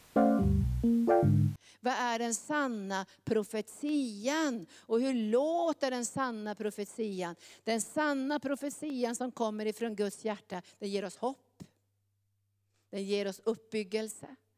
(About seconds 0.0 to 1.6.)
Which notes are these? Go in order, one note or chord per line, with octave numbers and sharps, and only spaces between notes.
A3 C#4 C5 D5 F5 F#5
D2 G2 G3
B1
A#3
F4 A4 D5 F5 G5
G#2 D3